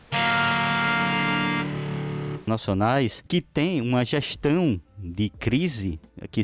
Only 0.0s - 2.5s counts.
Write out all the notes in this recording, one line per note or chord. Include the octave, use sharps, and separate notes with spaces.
D3 F#3 A#3 F5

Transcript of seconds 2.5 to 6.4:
nacionais que têm uma gestão de crise que